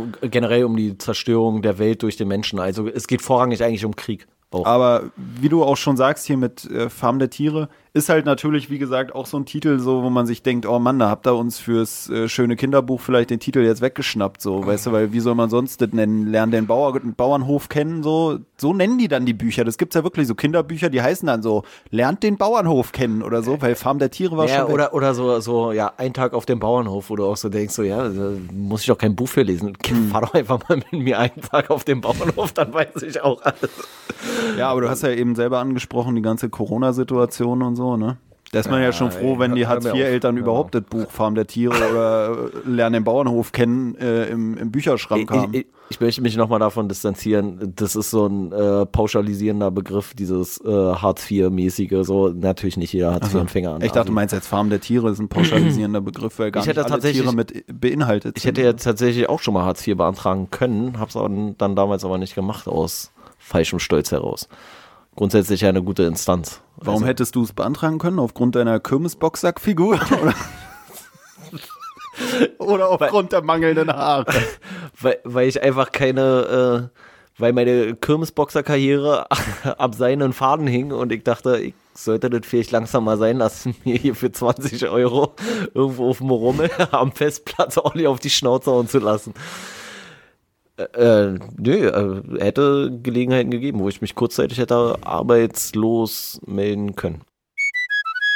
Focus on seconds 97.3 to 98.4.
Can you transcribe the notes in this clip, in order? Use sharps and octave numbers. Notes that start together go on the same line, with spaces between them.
C#7
B6
G#6
E6
F#6
G#6